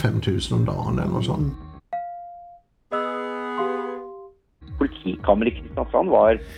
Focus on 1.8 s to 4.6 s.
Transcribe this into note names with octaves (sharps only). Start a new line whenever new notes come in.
F5
B3 G#4 D#5 E6
G4 F5 C6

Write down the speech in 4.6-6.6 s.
Politikammeret i Kristiansand var